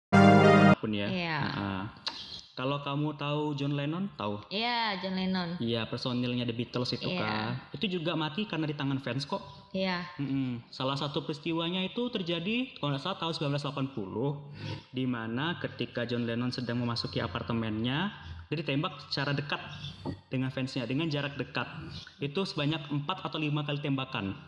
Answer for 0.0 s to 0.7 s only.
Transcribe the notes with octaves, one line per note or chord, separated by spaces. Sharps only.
G#2 D#3 G3 F5
D#5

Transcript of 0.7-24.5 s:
pun ya Iya. Nah, kalau kamu tahu John Lennon tahu Iya, John Lennon. Iya personilnya The Beatles itu Iya. kan itu juga mati karena di tangan fans kok Iya. Mm-mm. Salah satu peristiwanya itu terjadi kalau nggak salah tahun 1980 di mana ketika John Lennon sedang memasuki apartemennya dia ditembak secara dekat dengan fansnya dengan jarak dekat itu sebanyak 4 atau lima kali tembakan